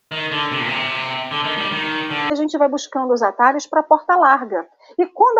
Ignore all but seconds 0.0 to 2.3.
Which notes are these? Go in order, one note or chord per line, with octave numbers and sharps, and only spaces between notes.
D#3
D3
C3
A#2
C3
D3
D#3
G3
D#3
D3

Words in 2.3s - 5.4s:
a gente vai buscando os atalhos para a porta larga. E quando